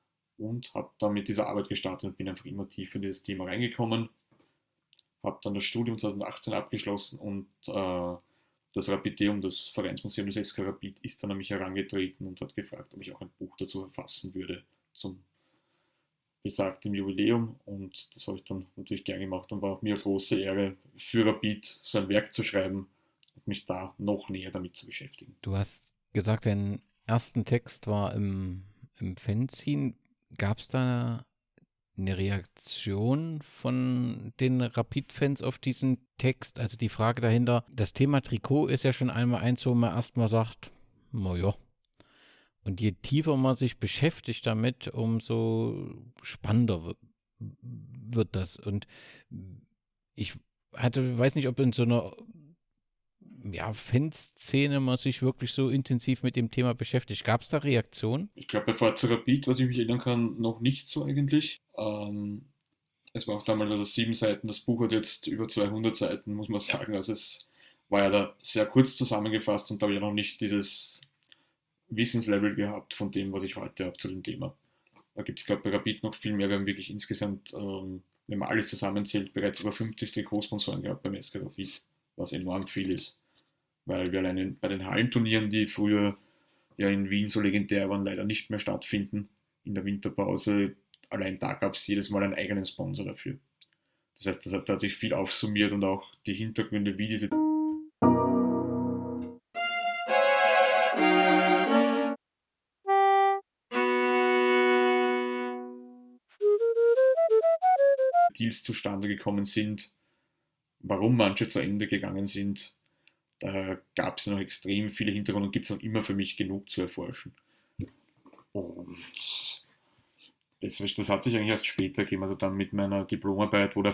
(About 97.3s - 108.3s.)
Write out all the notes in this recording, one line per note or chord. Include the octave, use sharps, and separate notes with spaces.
D#4
F#2 B2 E4 A#5 D6
F5
C5 C#5 E5 F#5 G#5
F#3 D#4 C#5 F5 G5
A#3 C#4 D4 A#4 D5
G4
B3 F#4
G#4
A#4
A#4
C5
E5
A4
E5
F#5
C#5
C5
F5